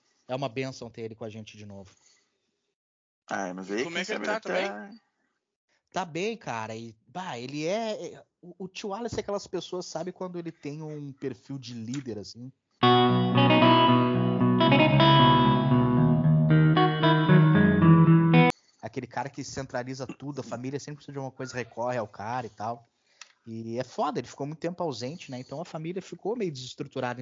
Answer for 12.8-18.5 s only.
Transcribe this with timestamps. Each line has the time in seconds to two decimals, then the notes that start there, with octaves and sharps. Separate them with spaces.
12.83 B2 F#4
13.10 B1
13.35 B2 C#4
13.50 D#4
13.61 B2 E4
13.88 B2
14.14 B1
14.41 B2
14.60 E4
14.66 C#2
14.72 C#4
14.79 D#4
14.93 C#2
15.00 E4
15.20 B2
15.45 C#2
15.71 B2
15.97 D#2
16.24 D#2
16.50 D#3
16.76 D#3 F#4
17.03 D#3 E4
17.29 D#3 F#3
17.54 F#2 G#3
17.82 E3
18.07 E3
18.34 B3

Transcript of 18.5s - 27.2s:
aquele cara que centraliza tudo, a família sempre precisa de uma coisa recorre ao cara e tal. E é foda, ele ficou muito tempo ausente, né? Então a família ficou meio desestruturada.